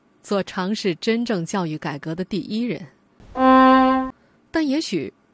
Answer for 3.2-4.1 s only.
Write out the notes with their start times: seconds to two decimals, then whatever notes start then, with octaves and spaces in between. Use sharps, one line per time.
3.38 C4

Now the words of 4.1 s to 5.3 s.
但也许